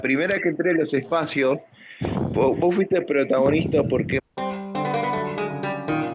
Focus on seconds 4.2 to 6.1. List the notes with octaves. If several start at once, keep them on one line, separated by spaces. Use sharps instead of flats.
G3 C4
D3 C4
B3
A#3
B3
F#3 A3
G#3
C#3
G3
A#2 D#3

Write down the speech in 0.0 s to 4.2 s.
primera que entré en los espacios, vos, vos fuiste el protagonista, porque